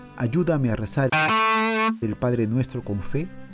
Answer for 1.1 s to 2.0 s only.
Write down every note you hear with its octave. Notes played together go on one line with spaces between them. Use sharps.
D#3
A3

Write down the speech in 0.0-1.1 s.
ayúdame a rezar